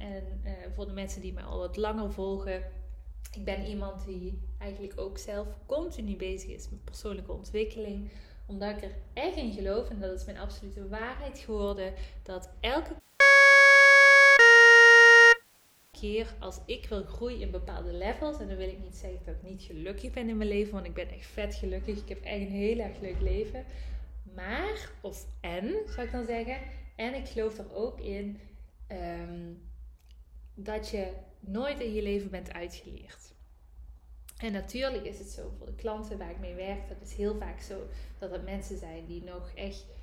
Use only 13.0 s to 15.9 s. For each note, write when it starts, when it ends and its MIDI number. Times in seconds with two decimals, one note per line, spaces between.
13.20 14.36 73
14.39 15.32 70